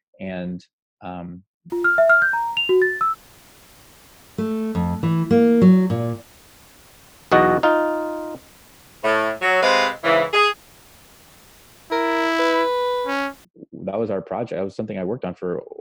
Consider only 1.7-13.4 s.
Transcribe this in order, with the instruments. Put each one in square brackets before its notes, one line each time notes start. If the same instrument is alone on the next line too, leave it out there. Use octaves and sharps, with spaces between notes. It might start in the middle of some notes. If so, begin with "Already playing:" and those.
[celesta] F4
F6
E5
F6
G6
A#5
F7
F#4
A6
E6
[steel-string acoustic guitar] A3
F2
E3
A#3
F#3
A#2
[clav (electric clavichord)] B1 E2 B2 F#4 D#5
D#4 F4
[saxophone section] A2
F#3
C3 G#3 C4 B4 F5
G#2 C#3 E3
G#4
[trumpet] E4 [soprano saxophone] A#4
[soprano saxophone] B4
[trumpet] C#4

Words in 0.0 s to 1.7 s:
and um,